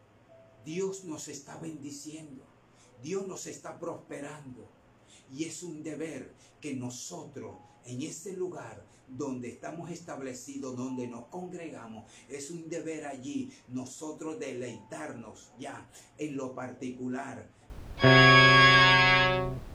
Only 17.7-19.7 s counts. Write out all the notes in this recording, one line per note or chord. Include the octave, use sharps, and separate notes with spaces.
C3 F#3 C#6 G#6